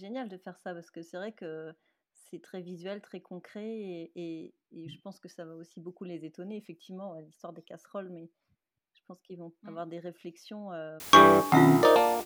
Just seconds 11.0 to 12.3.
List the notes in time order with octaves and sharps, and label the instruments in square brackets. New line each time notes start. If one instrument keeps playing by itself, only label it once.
[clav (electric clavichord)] G2 E3 G3 [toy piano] D4 A4 [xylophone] C#6
[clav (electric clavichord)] B1 [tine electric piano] D#3 C4 C#4 [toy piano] F4 E5 F#5
[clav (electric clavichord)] D#4 D5 [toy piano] G#4 [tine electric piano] A#4 C5 E5
[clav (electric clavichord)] A#3 [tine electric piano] D5 A5